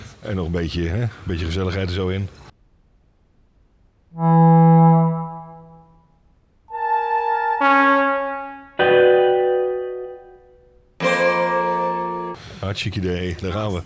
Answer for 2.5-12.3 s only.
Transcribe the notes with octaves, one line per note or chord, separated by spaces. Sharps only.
E3
A#4 G#5 A5
C#4
F#4 B4 D5 D#5 G5
F2 A#3 C5